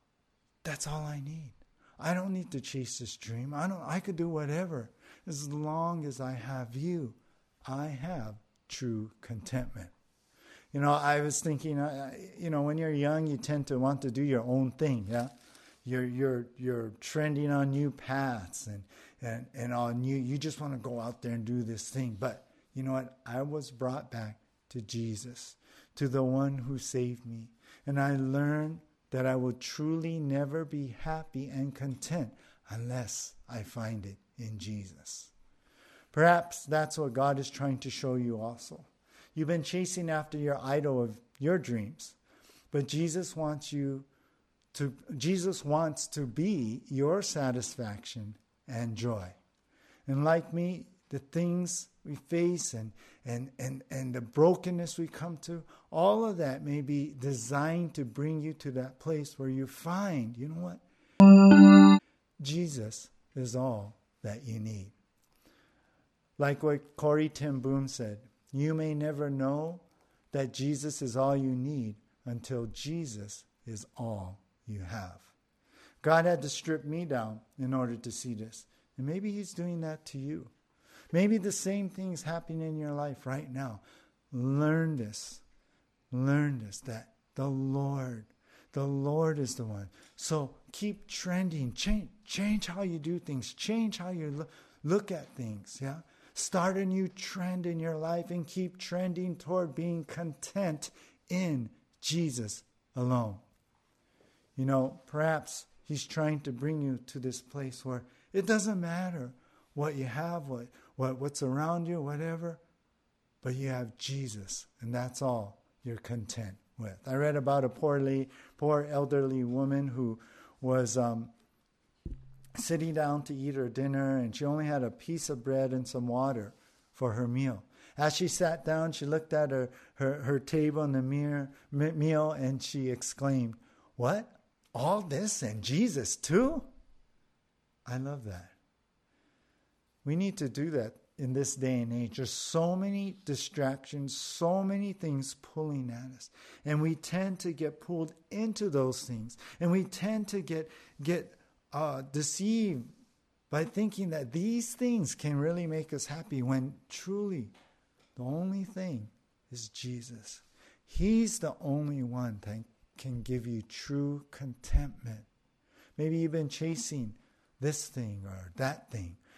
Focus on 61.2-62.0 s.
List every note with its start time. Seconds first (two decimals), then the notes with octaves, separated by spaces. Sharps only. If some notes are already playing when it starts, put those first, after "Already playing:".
Already playing: G3
61.51 D4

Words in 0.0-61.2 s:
that's all I need. I don't need to chase this dream. I don't I could do whatever as long as I have you. I have true contentment. You know, I was thinking, uh, you know, when you're young, you tend to want to do your own thing, yeah? You're you're you're trending on new paths and and and on new you just want to go out there and do this thing. But you know what? I was brought back to jesus to the one who saved me. And i learned that i will truly never be happy and content unless i find it in jesus. Perhaps that's what god is trying to show you also. You've been chasing after your idol of your dreams but jesus wants you to Jesus wants to be your satisfaction and joy. And like me, the things we face and, and, and, and the brokenness we come to, all of that may be designed to bring you to that place where you find, you know what?